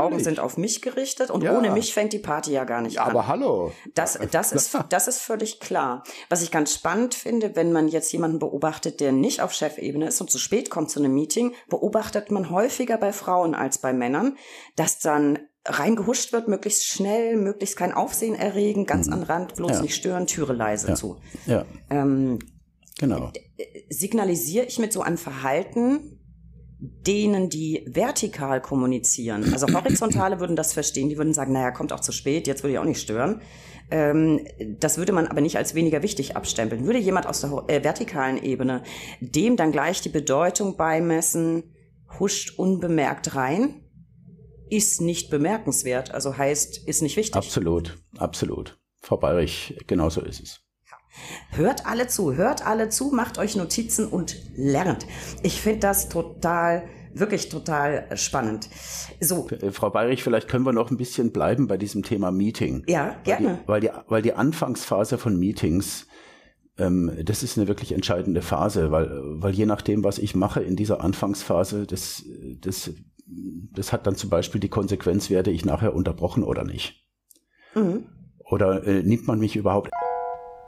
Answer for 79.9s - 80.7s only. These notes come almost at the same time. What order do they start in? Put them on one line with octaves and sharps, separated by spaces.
F5 B5 G#5 B4 F#5